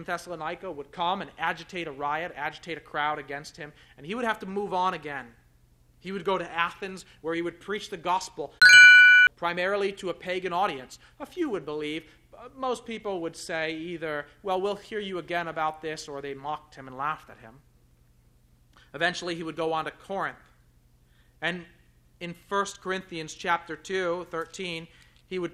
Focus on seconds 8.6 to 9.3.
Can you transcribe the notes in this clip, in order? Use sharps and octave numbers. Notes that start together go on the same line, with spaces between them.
F#6 G#6 D7 F#7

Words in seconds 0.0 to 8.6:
Thessalonica would come and agitate a riot, agitate a crowd against him, and he would have to move on again. He would go to Athens, where he would preach the gospel